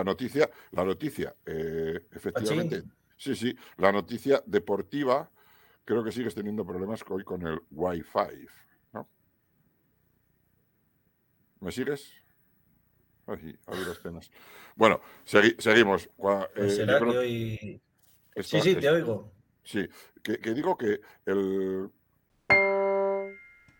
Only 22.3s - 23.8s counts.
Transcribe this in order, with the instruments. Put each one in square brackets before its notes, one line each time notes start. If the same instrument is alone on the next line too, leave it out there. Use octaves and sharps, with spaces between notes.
[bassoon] G3 [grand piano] C7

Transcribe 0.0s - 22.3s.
noticia, la noticia, eh, efectivamente, sí, sí, la noticia deportiva, creo que sigues teniendo problemas hoy con el Wi-Fi, ¿no? ¿Me sigues? Ay, penas. Bueno, seguimos. Pues será que hoy... sí, sí, te oigo. Sí, que, digo que el,